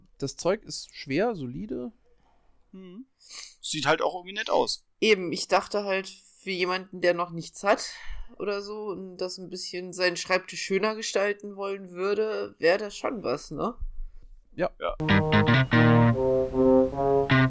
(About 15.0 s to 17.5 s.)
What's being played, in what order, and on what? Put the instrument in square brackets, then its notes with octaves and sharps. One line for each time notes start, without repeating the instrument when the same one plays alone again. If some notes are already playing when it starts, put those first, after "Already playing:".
Already playing: [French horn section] D#3
[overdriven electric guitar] G2
G#2
A#2
C3
[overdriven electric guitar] A#2 [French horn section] D#3
[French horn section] C3
C3
C#3
[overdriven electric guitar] C3